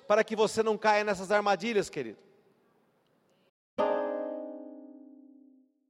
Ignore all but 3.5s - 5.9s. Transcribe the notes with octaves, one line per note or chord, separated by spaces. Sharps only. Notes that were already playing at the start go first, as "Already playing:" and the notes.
C4 D4 D#4 G#4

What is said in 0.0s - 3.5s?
para que você não caia nessas armadilhas, querido.